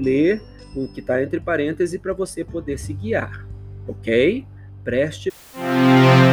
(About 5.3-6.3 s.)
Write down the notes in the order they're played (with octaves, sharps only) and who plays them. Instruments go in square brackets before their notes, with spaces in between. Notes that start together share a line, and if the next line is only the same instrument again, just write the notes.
[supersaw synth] C3 F3 C4